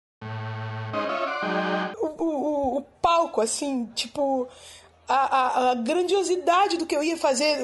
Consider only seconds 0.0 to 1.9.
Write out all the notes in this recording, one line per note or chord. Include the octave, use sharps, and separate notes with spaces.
A2
G#3 C#4 D#4 C5 D#5
C#4 F4 C#5 D#5 E5
D5 F#5 C6 D6
F#3 G#3 D#4 D5 G5